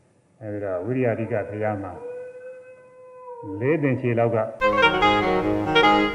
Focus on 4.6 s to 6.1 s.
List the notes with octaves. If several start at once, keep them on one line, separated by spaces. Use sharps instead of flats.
G#2 C5
C#5
C5
D#3 F#3 A#4
F#4
G#2 G#4
D#3 F#3
G#2
D#3 F#3
A#4
G#2 G#4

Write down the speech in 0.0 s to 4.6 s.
အဲဒီတော့ဝိရိယအဓိကဘုရားမှာလေးသင်ချေလောက်က